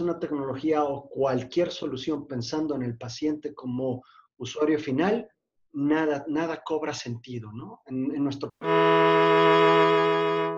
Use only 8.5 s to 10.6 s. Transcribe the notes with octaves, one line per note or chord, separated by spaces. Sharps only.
E3 G#4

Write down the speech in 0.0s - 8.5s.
una tecnología o cualquier solución pensando en el paciente como usuario final, nada, nada cobra sentido, ¿no? En, nuestro